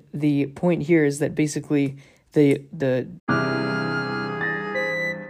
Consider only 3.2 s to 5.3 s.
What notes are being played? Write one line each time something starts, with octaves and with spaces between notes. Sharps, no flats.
G#1 E2 G2 C3 G#4 D6 F6 F#6
A6 A#6
C5 B6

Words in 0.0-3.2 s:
the point here is that basically the the